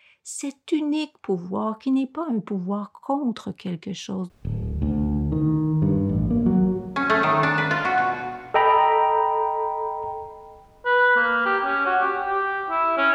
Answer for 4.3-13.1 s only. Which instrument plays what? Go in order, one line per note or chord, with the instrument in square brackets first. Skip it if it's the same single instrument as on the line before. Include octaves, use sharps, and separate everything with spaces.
[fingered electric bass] D1
D2
D#3
G2
A1
A#3
F#3
[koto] C#4
A3
D#3
D4
B4
F4
F#4
B2
[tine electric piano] A4 D#5 G5 A#5 B5
[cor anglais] B4
A#3
G4
C#4
F#4
G4
G4
E4
C#4